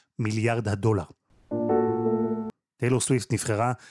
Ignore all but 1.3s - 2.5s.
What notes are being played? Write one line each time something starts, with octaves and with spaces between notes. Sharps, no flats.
A#2 D4
A#2 F#4 A4
A#2
A3
A3